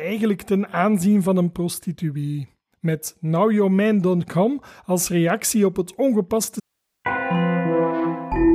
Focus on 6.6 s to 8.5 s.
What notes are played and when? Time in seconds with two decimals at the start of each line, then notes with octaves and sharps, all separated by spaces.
7.06 C4 F4 B4 F#5 G5 A#5
7.31 F3 B5 C6
7.65 E3
8.32 F1 E4 F#4 A5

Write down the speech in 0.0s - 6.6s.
eigenlijk ten aanzien van een prostituee, met Now Your Man Don't Come als reactie op het ongepaste